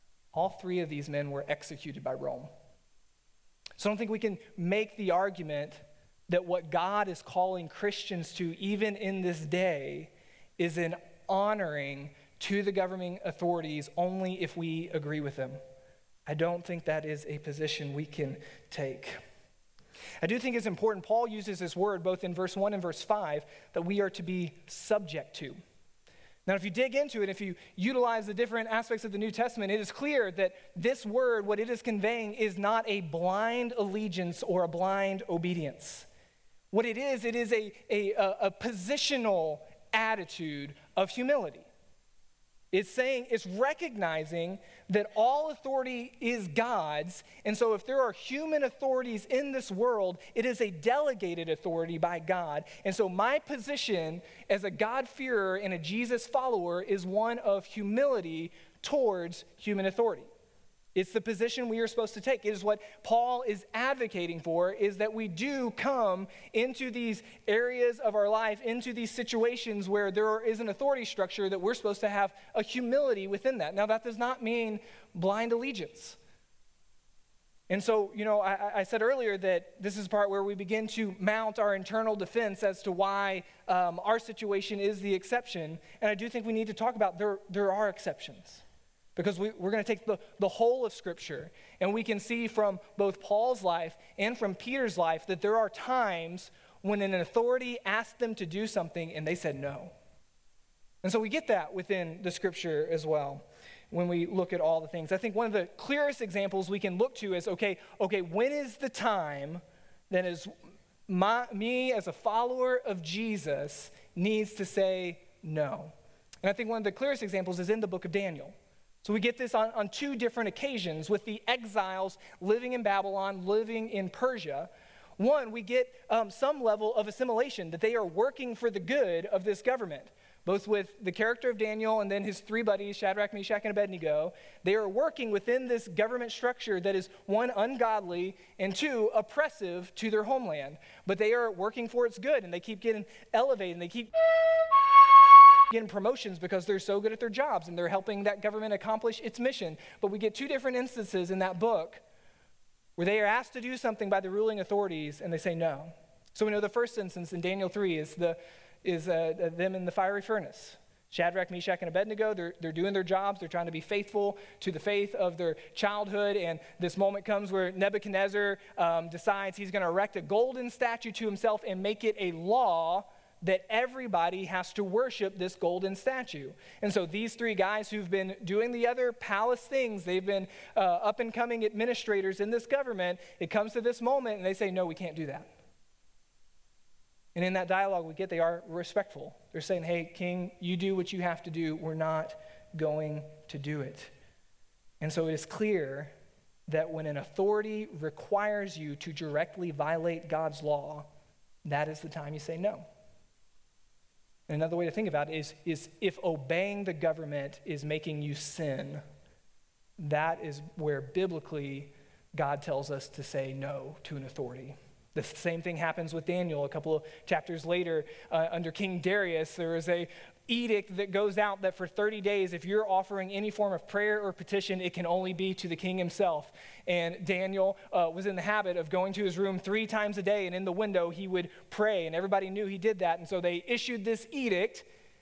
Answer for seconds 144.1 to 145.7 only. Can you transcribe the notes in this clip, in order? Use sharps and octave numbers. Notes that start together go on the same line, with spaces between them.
E5
C#6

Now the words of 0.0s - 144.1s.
All three of these men were executed by Rome. So I don't think we can make the argument that what God is calling Christians to, even in this day, is an honoring to the governing authorities only if we agree with them. I don't think that is a position we can take. I do think it's important. Paul uses this word both in verse 1 and verse 5 that we are to be subject to. Now, if you dig into it, if you utilize the different aspects of the New Testament, it is clear that this word, what it is conveying, is not a blind allegiance or a blind obedience. What it is, it is a, a, a positional attitude of humility. It's saying, it's recognizing that all authority is God's. And so, if there are human authorities in this world, it is a delegated authority by God. And so, my position as a God-fearer and a Jesus follower is one of humility towards human authority. It's the position we are supposed to take. It is what Paul is advocating for is that we do come into these areas of our life, into these situations where there is an authority structure that we're supposed to have a humility within that. Now that does not mean blind allegiance. And so, you know, I, I, said earlier that this is part where we begin to mount our internal defense as to why um, our situation is the exception. And I do think we need to talk about there, there are exceptions. Because we, are going to take the, the whole of Scripture, and we can see from both Paul's life and from Peter's life that there are times when an authority asked them to do something and they said no. And so we get that within the Scripture as well when we look at all the things. I think one of the clearest examples we can look to is okay, okay, when is the time that is my, me as a follower of Jesus needs to say no? And I think one of the clearest examples is in the book of Daniel. So we get this on, on two different occasions with the exiles living in Babylon, living in Persia. One, we get um, some level of assimilation, that they are working for the good of this government both with the character of Daniel and then his three buddies, Shadrach, Meshach, and Abednego. They are working within this government structure that is one, ungodly, and two, oppressive to their homeland. But they are working for its good, and they keep getting elevated, and they keep